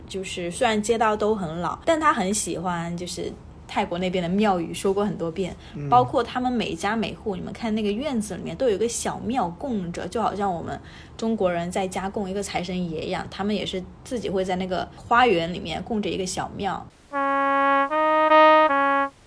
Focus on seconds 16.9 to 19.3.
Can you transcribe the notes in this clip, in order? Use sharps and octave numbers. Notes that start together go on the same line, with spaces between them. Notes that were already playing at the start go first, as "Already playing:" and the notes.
C#4
D#4
D#4
C#4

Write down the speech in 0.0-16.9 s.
就是虽然街道都很老，但他很喜欢就是泰国那边的庙宇，说过很多遍，包括他们每家每户，你们看那个院子里面都有一个小庙供着，就好像我们中国人在家供一个财神爷一样，他们也是自己会在那个花园里面供着一个小庙。